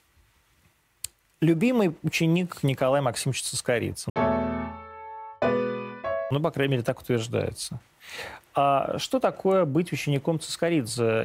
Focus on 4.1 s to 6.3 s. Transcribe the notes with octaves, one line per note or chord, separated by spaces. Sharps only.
E2 B2 A3 A4 C#5
B2 G#3 B3 B4 D5
C#5 E5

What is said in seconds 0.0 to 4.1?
любимый ученик Николая Максимовича Цискоридзе.